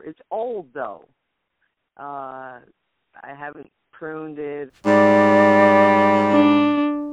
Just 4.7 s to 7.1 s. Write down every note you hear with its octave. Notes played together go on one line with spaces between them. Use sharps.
G#2 G3 D5
D4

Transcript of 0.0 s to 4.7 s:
It's old though. Uh, I haven't pruned it